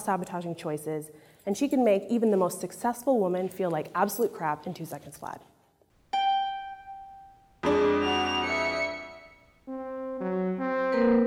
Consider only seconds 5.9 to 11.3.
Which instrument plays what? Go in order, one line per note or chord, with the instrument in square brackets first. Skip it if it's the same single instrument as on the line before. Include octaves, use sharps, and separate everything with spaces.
[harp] G5
[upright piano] F2 G#3 D4
[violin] F#4 F7
E5 C#7
[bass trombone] C4
F#3
C4
[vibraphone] A#3 A#4 B4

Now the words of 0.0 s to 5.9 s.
sabotaging choices, and she can make even the most successful woman feel like absolute crap in two seconds flat.